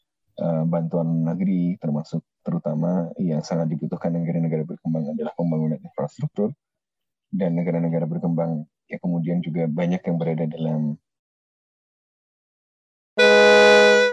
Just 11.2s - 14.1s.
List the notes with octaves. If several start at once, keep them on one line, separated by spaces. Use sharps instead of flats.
G#3 B4